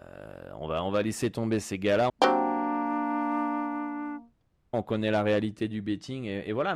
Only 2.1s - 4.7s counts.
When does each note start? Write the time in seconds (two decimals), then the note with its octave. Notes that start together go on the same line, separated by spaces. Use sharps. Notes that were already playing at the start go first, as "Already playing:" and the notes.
2.22 F#3 A#3 C4 D4 G4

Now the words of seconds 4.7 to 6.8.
On connaît la réalité du betting et, voilà.